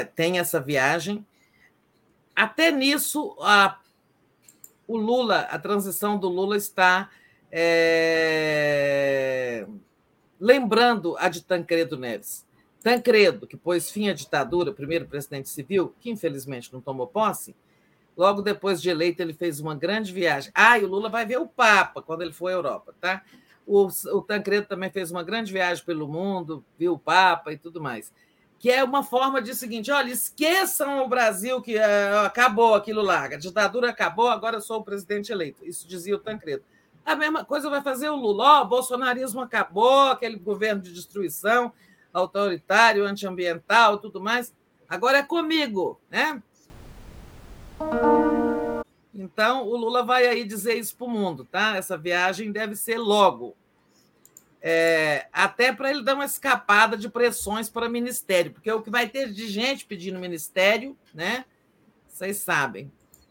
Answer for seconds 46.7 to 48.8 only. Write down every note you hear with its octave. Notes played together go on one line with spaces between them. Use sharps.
D#4
A#3
D4
A#3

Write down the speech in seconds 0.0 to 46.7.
tem essa viagem até nisso, a, o Lula, a transição do Lula está é, lembrando a de Tancredo Neves. Tancredo, que pôs fim à ditadura, primeiro presidente civil, que infelizmente não tomou posse, logo depois de eleito ele fez uma grande viagem. Ah, e o Lula vai ver o Papa quando ele for à Europa, tá? O, o Tancredo também fez uma grande viagem pelo mundo, viu o Papa e tudo mais que é uma forma de seguinte: olha, esqueçam o Brasil que uh, acabou aquilo lá, a ditadura acabou, agora eu sou o presidente eleito. Isso dizia o Tancredo. A mesma coisa vai fazer o Lula. Oh, o bolsonarismo acabou, aquele governo de destruição autoritário, antiambiental, tudo mais. Agora é comigo, né?